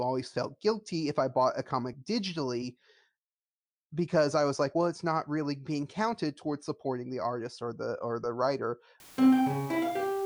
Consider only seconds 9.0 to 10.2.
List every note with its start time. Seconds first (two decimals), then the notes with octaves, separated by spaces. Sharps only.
9.18 C4
9.32 G5
9.46 C#3
9.70 E4
9.82 F5
9.95 G4